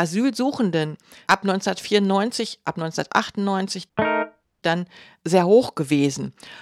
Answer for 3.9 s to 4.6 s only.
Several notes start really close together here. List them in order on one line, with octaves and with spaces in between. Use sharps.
A3 D#4 A#4